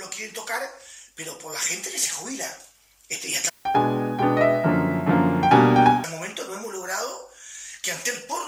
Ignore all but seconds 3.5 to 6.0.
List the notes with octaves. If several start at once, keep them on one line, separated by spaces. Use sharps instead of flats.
G5
B2 G#3 B3 D4 G#5
B2 G#3 B3 D4 G5
D#5
E5
F#2 D3 F3 A#3
F#2 D3 F3 A#3
G5
B2 G3 A#3 D4 G#5
G5
G#5